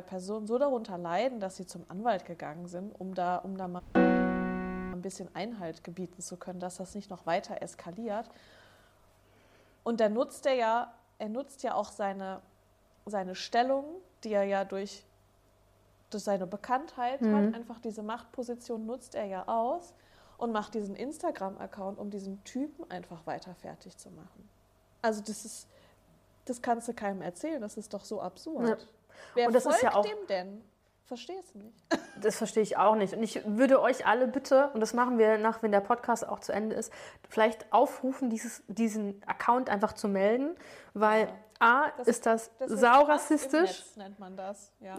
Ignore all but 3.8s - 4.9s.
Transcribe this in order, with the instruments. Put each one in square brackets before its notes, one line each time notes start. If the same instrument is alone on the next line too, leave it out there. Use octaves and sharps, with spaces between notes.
[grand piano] F#3 F#4 [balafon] B3 E4 B4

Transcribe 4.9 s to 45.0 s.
ein bisschen Einhalt gebieten zu können, dass das nicht noch weiter eskaliert. Und da nutzt er ja, er nutzt ja auch seine, seine Stellung, die er ja durch, durch seine Bekanntheit hat, einfach diese Machtposition nutzt er ja aus und macht diesen Instagram-Account, um diesen Typen einfach weiter fertig zu machen. Also das ist, das kannst du keinem erzählen, das ist doch so absurd. Ja. Wer Und das ist folgt ja auch- dem denn? Verstehst du nicht? Das verstehe ich auch nicht. Und ich würde euch alle bitte, und das machen wir nach, wenn der Podcast auch zu Ende ist, vielleicht aufrufen, dieses, diesen Account einfach zu melden, weil A, Das- ist das, Das ist sau Hass im rassistisch. Netz, nennt man das. Ja.